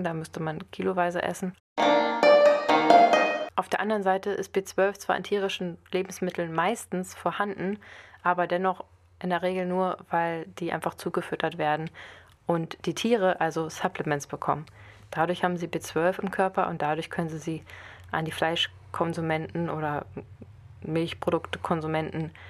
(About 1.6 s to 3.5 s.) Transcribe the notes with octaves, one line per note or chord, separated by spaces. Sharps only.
D#3 A#3 D4
D5
D#5
D#3 A#3
F5
D#5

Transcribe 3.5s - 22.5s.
Auf der anderen Seite ist B12 zwar in tierischen Lebensmitteln meistens vorhanden, aber dennoch in der Regel nur, weil die einfach zugefüttert werden und die Tiere also Supplements bekommen. Dadurch haben sie B12 im Körper und dadurch können sie sie an die Fleischkonsumenten oder Milchproduktekonsumenten